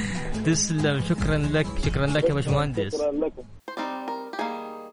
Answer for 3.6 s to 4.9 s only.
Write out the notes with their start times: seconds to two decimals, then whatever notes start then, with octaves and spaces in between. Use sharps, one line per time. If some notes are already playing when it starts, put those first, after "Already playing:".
3.68 C5
3.77 G3 C4 D#4 D5
4.08 A#4
4.33 G4
4.39 D#3 G3 A#3 G#4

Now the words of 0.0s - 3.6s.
تسلم. شكرا لك. شكرا لك يا باشمهندس. شكرا لكم.